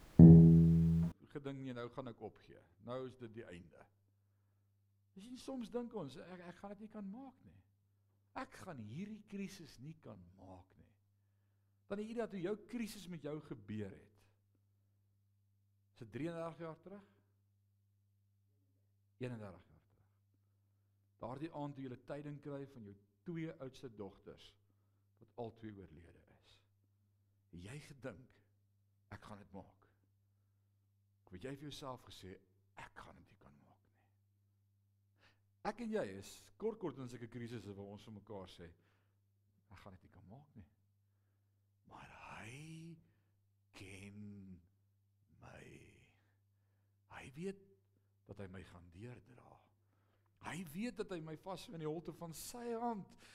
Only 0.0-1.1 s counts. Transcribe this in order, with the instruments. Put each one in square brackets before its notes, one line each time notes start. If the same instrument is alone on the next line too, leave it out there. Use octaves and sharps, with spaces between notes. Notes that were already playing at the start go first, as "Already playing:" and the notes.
[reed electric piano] E2